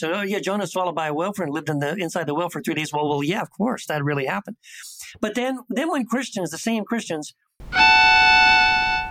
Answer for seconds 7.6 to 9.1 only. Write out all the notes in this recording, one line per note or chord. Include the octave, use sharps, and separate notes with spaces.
F#5 A5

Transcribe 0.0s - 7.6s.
Oh, yeah, Jonah swallowed by a whale and lived in the, inside the whale for three days. Well, well, yeah, of course, that really happened. But then, then when Christians, the same Christians,